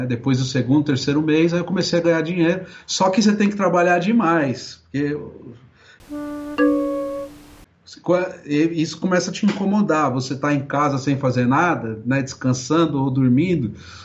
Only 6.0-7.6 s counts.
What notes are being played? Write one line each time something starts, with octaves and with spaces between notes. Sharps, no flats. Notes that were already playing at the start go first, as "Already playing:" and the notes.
D4
D4 B4 C#5 G#6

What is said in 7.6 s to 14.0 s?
isso começa a te incomodar. Você está em casa sem fazer nada, né? Descansando ou dormindo,